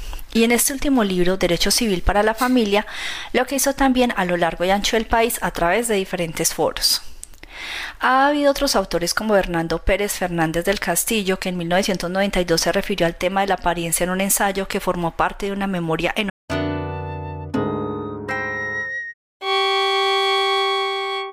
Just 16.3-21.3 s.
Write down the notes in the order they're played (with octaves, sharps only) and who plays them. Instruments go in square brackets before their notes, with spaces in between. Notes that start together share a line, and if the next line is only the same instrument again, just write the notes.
[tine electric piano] F2 D3 A#4 [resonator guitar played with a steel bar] B3 D4 F#4 [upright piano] E5 [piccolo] A5
[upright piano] D2 G#2 [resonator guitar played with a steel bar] G#3 [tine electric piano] A#4 A5 [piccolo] D#6
[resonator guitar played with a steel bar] C5 G5 [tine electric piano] B5 E6 C7 [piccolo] A#6
[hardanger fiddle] G4 C#6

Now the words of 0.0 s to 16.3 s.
Y en este último libro, Derecho Civil para la Familia, lo que hizo también a lo largo y ancho del país a través de diferentes foros. Ha habido otros autores como Hernando Pérez Fernández del Castillo, que en 1992 se refirió al tema de la apariencia en un ensayo que formó parte de una memoria en